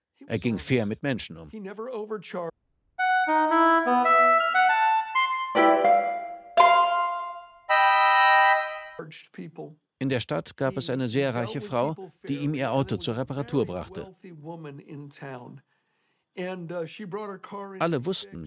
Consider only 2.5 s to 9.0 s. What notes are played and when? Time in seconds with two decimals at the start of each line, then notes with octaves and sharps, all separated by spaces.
2.99 F#5
3.28 D#4
3.50 E4
3.86 B3
4.05 E5
4.40 F6
4.55 F#5
4.69 A5
5.15 C6
5.55 E4 G4 B4 D5
5.84 F5
6.57 F5 C6
7.70 D#5 G5 B5 E6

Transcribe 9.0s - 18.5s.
In der Stadt gab es eine sehr reiche Frau, die ihm ihr Auto zur Reparatur brachte. Alle wussten,